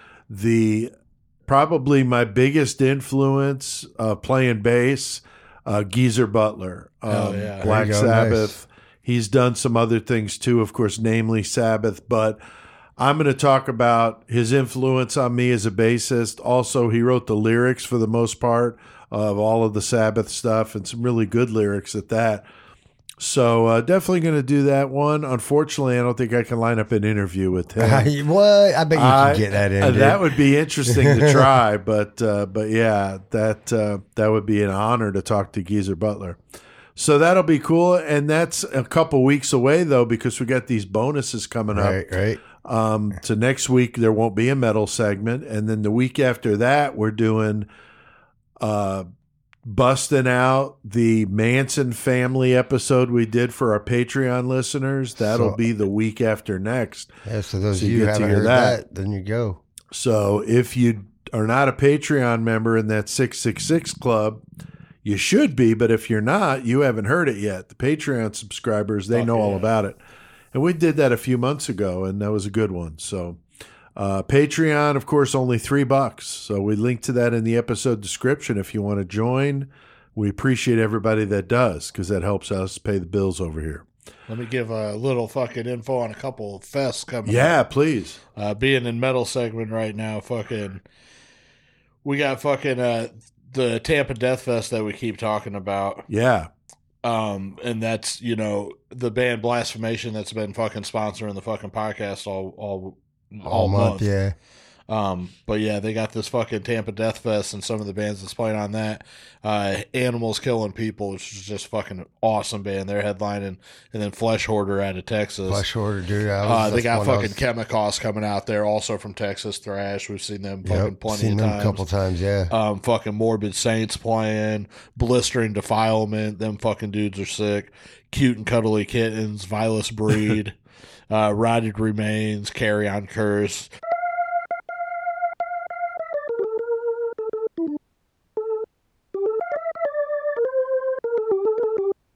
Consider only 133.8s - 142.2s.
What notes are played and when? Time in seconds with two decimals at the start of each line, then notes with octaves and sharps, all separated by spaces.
133.83 E5
133.92 F5
134.51 F5
134.69 F5
135.40 F5
135.70 F5
135.99 E5
136.14 D5
136.29 A#4
136.39 G4
136.44 A4
136.59 A#4
137.19 A4
137.33 A4
137.58 E4
137.68 D4
138.37 A4
139.14 G4
139.26 A4
139.41 F5
139.52 D5
139.56 E5
139.75 E5
139.85 D5
140.37 A#4
140.45 C5
141.04 A#4
141.18 A4
141.31 G4
141.45 A4
141.58 A#4
141.63 A4
141.78 G4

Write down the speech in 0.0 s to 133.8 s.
the probably my biggest influence uh, playing bass, uh, Geezer Butler, um, yeah. Black There you go, Sabbath. He's done some other things too, of course, namely Sabbath. But I'm going to talk about his influence on me as a bassist. Also, he wrote the lyrics for the most part of all of the Sabbath stuff and some really good lyrics at that. So uh, definitely going to do that one. Unfortunately, I don't think I can line up an interview with him. what? I bet you I- can get that in. uh, that would be interesting to try, but uh, but yeah, that uh, that would be an honor to talk to Geezer Butler. So that'll be cool, and that's a couple weeks away though because we got these bonuses coming up. right, right. Um, so next week there won't be a metal segment, and then the week after that we're doing uh, busting out the Manson family episode we did for our Patreon listeners. That'll So- be the week after next. Yeah, so those So of you you to haven't hear heard that. that. then you go. So if you are not a Patreon member in that 666 club, you should be, but if you're not, you haven't heard it yet. The Patreon subscribers, they Fuck know all about it. And we did that a few months ago, and that was a good one. So uh, Patreon, of course, only three bucks. So we link to that in the episode description if you want to join. We appreciate everybody that does because that helps us pay the bills over here. Let me give a little fucking info on a couple of fests coming up. Yeah, please. uh, being in metal segment right now, fucking, we got fucking uh, the Tampa Death Fest that we keep talking about, Yeah. Um, and that's you know the band Blasphemation that's been fucking sponsoring the fucking podcast all all all, All month, month. yeah. Um, but yeah, they got this fucking Tampa Death Fest and some of the bands that's playing on that. Uh, Animals Killing People, which is just fucking awesome band. They're headlining, and then Flesh Hoarder out of Texas. Flesh Hoarder, dude. I was, Uh, they got fucking was- Chemicals coming out there, also from Texas Thrash. We've seen them fucking Yep, plenty seen of them times. a couple times, yeah. Um, fucking Morbid Saints playing, Blistering Defilement. Them fucking dudes are sick. Cute and Cuddly Kittens, vilest Breed, uh, Rotted Remains, Carry On Curse.